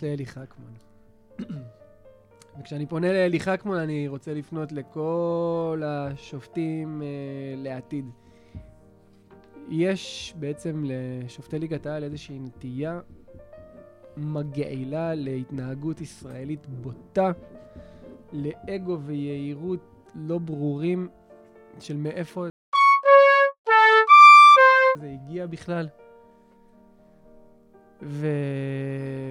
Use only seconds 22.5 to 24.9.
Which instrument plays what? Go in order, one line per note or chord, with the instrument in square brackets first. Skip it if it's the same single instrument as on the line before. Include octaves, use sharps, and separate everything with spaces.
[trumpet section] C#6
C#5
A4
D6
C5